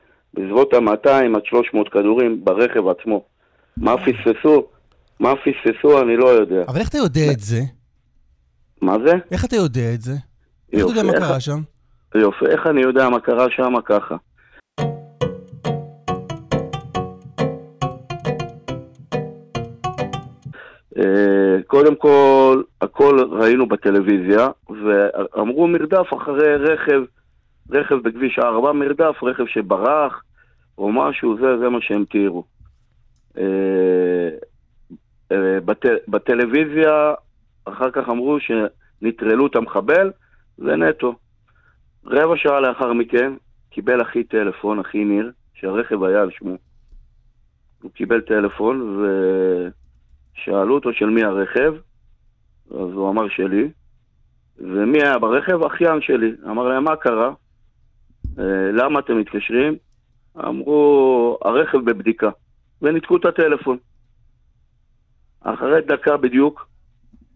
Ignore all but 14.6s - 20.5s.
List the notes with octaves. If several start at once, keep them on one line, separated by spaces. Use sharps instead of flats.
D3 F#3 A#3
F#2 B4
D3 F#3 A#3
F#2 F#4
E4
D#3 F#3 A3 C4 E4
G4
F#2 F#4
D#3 F#3 A3 C4
C3 F#4
F4
D#3 G3 B3
F4
C3 E4
D#3 G3 B3
A#2 F4
F#4
G3 B3 D4
G4